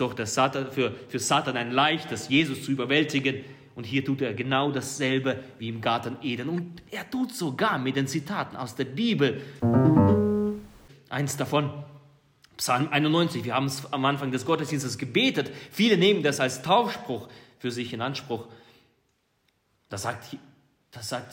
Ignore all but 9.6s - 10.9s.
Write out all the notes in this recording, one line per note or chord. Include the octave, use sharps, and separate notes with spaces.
A#2
C3
D#3
G2
G#3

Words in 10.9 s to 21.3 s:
Eins davon, Psalm 91. Wir haben es am Anfang des Gottesdienstes gebetet. Viele nehmen das als Taufspruch für sich in Anspruch. Da sagt, da sagt